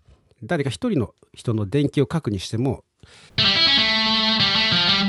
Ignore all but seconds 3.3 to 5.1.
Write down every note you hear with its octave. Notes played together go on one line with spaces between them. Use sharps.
A3
G3
E4
C#4
A3
G3
A3
F3
G3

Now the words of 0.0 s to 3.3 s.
誰か一人の人の伝記を書くにしても、